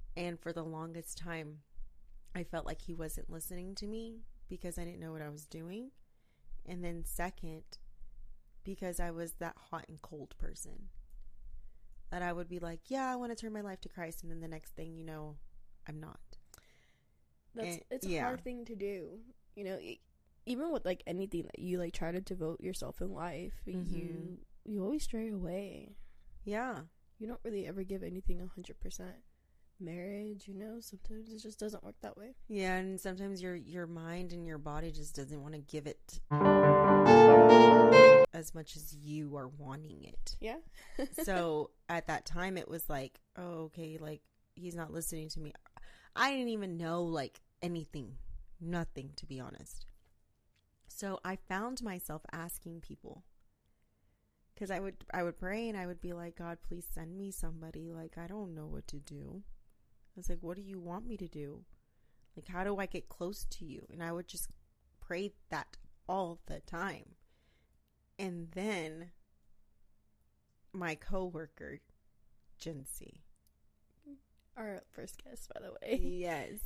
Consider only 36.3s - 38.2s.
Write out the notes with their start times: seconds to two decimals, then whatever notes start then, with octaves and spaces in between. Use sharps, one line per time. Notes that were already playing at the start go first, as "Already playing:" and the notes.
Already playing: D3
36.41 G3 D4
36.63 D3
36.84 G3 D4
37.06 A#2 A4
37.27 A3 D4 F4 A#4
37.49 A#2 A#4
37.71 A3 D4 F4 A#4
37.93 D3 C5